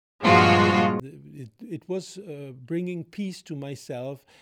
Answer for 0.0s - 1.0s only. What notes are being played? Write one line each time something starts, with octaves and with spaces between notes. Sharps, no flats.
G2 A#2 F3 G#3 F4 F#4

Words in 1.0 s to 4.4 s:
it, it, was uh, bringing peace to myself,